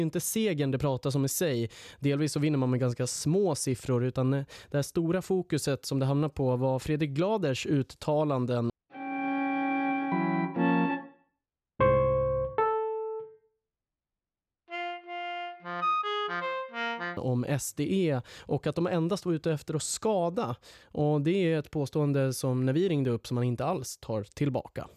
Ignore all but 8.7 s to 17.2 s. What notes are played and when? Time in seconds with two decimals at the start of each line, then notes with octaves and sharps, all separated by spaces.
8.95 C#4 G5
10.12 E3 F#3 B5
10.56 F3 A#3 C#4 A5
11.79 C2 G#2 C5 C#6
12.58 A4
14.70 F4
15.06 F4
15.62 F3
15.82 D#6
16.03 G#4
16.29 F3
16.41 C5
16.71 A#3
16.99 F3